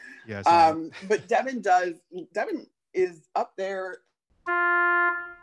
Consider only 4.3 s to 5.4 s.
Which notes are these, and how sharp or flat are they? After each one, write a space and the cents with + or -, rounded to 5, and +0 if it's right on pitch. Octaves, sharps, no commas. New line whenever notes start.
F4 +0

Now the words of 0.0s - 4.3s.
Yes. Um, but Devin does. Devin is up there